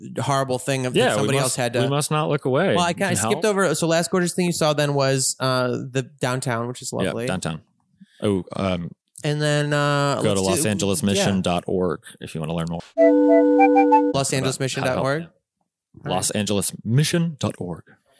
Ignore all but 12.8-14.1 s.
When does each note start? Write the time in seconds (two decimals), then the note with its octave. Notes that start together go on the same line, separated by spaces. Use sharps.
12.97 D4 B4 E5
13.28 E5
13.59 G5
13.74 G5
13.91 A5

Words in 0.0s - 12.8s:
horrible thing of yeah, that somebody we else had to. We must not look away. well, I kind of Help. skipped over. So last quarter's thing you saw then was uh the downtown, which is lovely, Yeah, downtown. Oh, um, and then uh go to losangelesmission.org if you want to learn more.